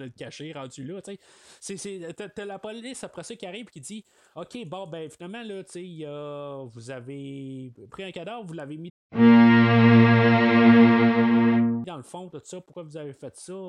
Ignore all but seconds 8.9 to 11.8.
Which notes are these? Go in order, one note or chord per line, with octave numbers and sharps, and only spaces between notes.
A#2 A#3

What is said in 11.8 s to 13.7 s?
dans le fond, tout ça, pourquoi vous avez fait ça?